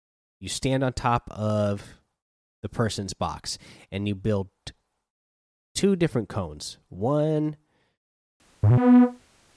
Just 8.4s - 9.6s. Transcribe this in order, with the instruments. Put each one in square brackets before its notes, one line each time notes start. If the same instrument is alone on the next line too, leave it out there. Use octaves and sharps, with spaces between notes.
[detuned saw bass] G#2
B2
B3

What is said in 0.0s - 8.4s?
you stand on top of the person's box and you build two different cones. One,